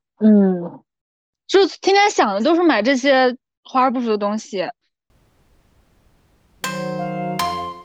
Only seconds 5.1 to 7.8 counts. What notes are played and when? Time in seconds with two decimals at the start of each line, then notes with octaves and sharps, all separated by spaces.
6.64 D#3 F#3 C5
6.98 F5
7.39 F2 C6